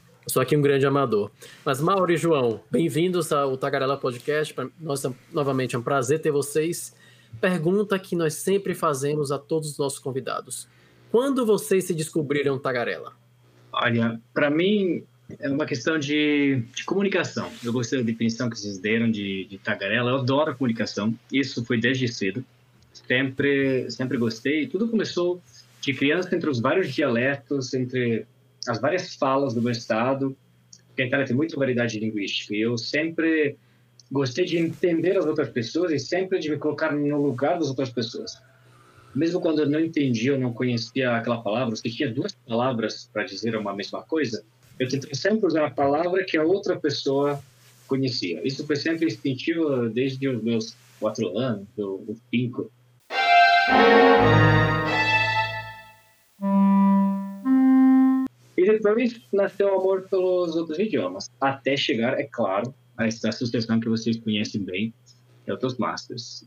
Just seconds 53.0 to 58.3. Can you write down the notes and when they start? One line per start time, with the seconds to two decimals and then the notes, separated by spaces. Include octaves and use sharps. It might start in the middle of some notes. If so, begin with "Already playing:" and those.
53.12 F5 G5 E6
53.70 A3 C4 C#4 F#4 A#4
54.20 A1 D#3 B4 A#5
54.86 E5 A5
56.41 G3
57.45 C4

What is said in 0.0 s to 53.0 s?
eu sou aqui um grande amador. Mas Mauro e João, bem-vindos ao Tagarela Podcast. Pra nós, novamente, é um prazer ter vocês. Pergunta que nós sempre fazemos a todos os nossos convidados. Quando vocês se descobriram tagarela? Olha, para mim é uma questão de, de comunicação. Eu gostei da definição que vocês deram de, de tagarela. Eu adoro a comunicação. Isso foi desde cedo. Sempre, sempre gostei. Tudo começou de criança entre os vários dialetos, entre as várias falas do meu estado. Itália tem muita variedade linguística. E eu sempre gostei de entender as outras pessoas e sempre de me colocar no lugar das outras pessoas. Mesmo quando eu não entendia, eu não conhecia aquela palavra, se tinha duas palavras para dizer uma mesma coisa, eu tentei sempre usar a palavra que a outra pessoa conhecia. Isso foi sempre instintivo desde os meus quatro anos, os cinco.